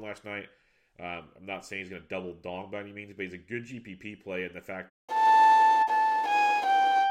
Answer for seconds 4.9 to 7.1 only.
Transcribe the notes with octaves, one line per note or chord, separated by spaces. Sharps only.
A5
A5
G#5
G5